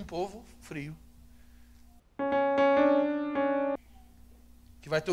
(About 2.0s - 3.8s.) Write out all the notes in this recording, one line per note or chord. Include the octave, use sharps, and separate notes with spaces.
C#4
C#4
C#4
D4
C#4